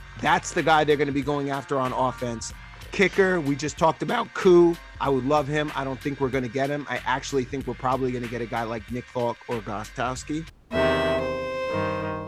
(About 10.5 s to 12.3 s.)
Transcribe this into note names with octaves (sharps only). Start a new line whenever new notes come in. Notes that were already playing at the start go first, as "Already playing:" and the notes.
E2 C3 D#3 E5
C5
G2 D#3